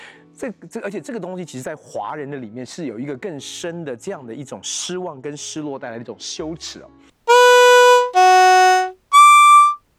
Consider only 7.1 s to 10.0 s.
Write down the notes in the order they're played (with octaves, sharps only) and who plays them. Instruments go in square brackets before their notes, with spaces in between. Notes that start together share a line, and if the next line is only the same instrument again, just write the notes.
[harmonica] B4
F#4
D6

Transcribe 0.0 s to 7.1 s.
这这，而且这个东西，其实在华人的里面是有一个更深的这样的一种失望跟失落带来的一种羞耻哦。